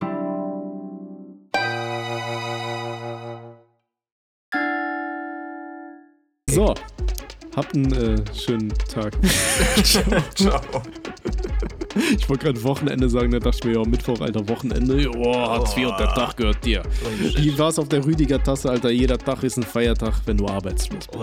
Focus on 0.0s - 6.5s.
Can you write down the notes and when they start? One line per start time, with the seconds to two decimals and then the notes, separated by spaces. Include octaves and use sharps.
0.01 F#3 G3 C4 D4 E4 G4
1.54 A#2 F#5 G5 B5 D#6
4.52 D4 E4 F#5 F6 G#6 A6